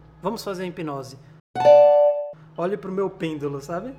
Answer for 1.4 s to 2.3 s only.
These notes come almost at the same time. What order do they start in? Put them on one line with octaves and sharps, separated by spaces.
F#5 A5 D5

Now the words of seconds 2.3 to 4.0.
Olhe pro meu pêndulo, sabe?